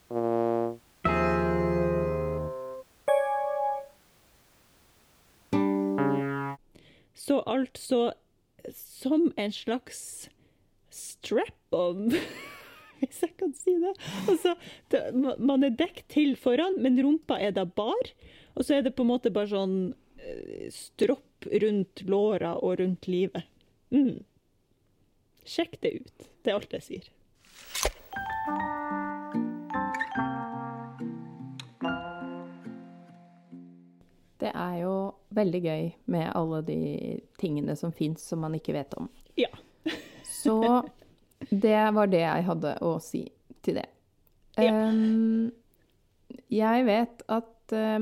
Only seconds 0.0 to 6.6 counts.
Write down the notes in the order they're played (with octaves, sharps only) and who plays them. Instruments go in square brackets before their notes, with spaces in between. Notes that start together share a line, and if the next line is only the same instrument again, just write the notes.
[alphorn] A#2
[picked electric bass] D#2 D#3 [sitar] C3 [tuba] F3 [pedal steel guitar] G#4 E5
[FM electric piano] C#5 D5 G#5
[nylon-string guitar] G3 D4
[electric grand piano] C#3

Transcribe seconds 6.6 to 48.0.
Så altså som en slags strap-on, hvis jeg kan si det. Altså, det, man er dekket til foran, men rumpa er da bar. Og så er det på en måte bare sånn eh, stropp rundt låra og rundt livet. Mm. Sjekk det ut. Det er alt jeg sier. Det er jo veldig gøy med alle de tingene som fins som man ikke vet om. Ja. Så det var det jeg hadde å si til det. Ja. Jeg vet at eh,